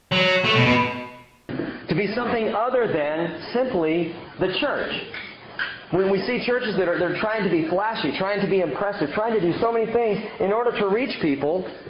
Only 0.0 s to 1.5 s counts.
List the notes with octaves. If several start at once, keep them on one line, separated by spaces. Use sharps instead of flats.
F#3
A3
B2
B2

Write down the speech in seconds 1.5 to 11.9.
To be something other than simply the church. When we see churches that are they're trying to be flashy, trying to be impressive, trying to do so many things in order to reach people